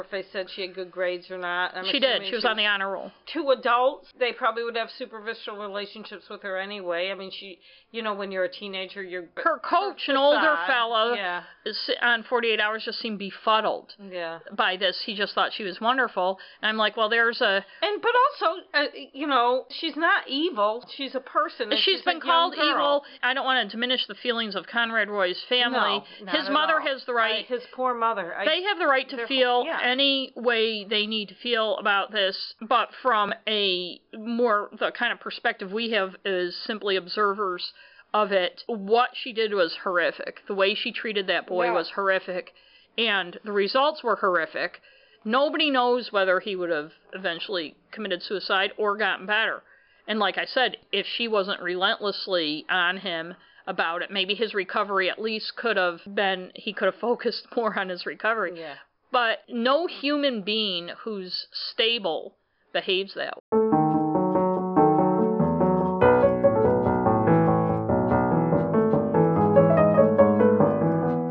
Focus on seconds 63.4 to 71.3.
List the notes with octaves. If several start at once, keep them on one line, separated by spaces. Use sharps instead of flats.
A3 A4
D#3
D#3
F#3
F#3
F#3
D#3 A4
F#3
A3
E2
F#3
F#3
B1 B4
B1 C#5
A2 C#5
A4
B1 B4
B1
A2
E3
A2
A2
B1
B1
E3
G#1
A3
G#1
E3 A4
G#2 G#4
E3 C#5
E5
G#2 D#5
D#5
A3 C#5
G#2 C#5
A3 B4
G#1
E3
B3